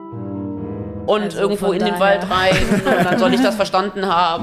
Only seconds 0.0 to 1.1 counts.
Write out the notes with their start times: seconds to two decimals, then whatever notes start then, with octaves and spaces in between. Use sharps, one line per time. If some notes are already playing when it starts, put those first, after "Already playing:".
Already playing: G3 E4
0.11 G2 A#2
0.35 A#3
0.57 E2 G#2
0.80 E2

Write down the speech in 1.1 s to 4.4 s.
und Also irgendwo in den daher. Wald rein und dann soll ich das verstanden haben.